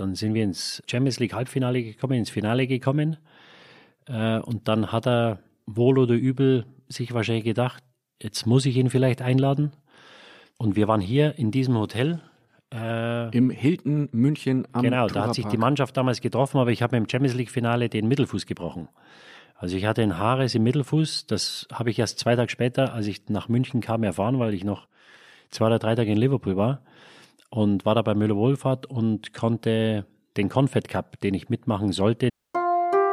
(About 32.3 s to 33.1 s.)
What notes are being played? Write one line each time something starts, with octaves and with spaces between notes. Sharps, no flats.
F4
G4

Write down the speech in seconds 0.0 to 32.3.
Dann sind wir ins Champions League Halbfinale gekommen, ins Finale gekommen. Äh, und dann hat er wohl oder übel sich wahrscheinlich gedacht, jetzt muss ich ihn vielleicht einladen. Und wir waren hier in diesem Hotel. Äh, Im Hilton München am genau, da hat sich die. Mannschaft damals getroffen, aber ich habe im Champions League Finale den Mittelfuß gebrochen. Also ich hatte ein Haares im Mittelfuß, das habe ich erst zwei Tage später, als ich nach München kam, erfahren, weil ich noch zwei oder drei Tage in Liverpool war und war da bei Müller Wohlfahrt und konnte den Confed Cup, den ich mitmachen sollte,